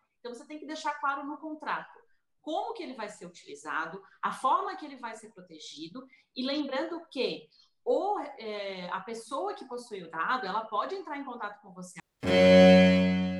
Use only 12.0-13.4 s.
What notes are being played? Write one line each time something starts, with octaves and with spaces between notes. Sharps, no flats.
F#2 F#3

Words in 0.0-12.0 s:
Então, você tem que deixar claro no contrato como que ele vai ser utilizado, a forma que ele vai ser protegido, e lembrando que ou é, a pessoa que possui o dado, ela pode entrar em contato com você